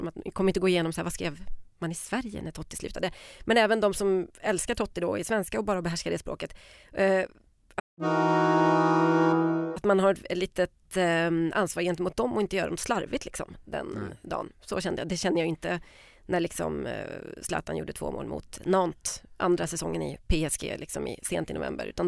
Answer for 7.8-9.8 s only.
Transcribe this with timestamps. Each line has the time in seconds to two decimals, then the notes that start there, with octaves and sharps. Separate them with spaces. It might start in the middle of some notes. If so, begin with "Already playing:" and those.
8.00 E3 D#4 F#4 A#4